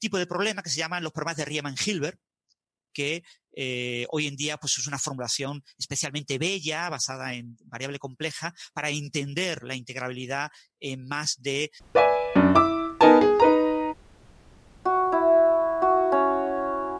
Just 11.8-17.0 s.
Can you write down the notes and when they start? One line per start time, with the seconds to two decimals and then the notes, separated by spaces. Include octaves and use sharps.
11.95 B4 D5 E5 G#5
12.36 F#2 D4
12.55 E4 D6 E6
13.01 B3 D#4 A#4 B4 G#5 A5
13.21 G#4
13.40 D#4 B4 A#5
14.85 F#4
15.12 E4
15.82 F#4
16.12 C#4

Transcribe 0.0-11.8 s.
tipo de problema que se llaman los problemas de Riemann-Hilbert, que eh, hoy en día pues es una formulación especialmente bella, basada en variable compleja, para entender la integrabilidad en más de...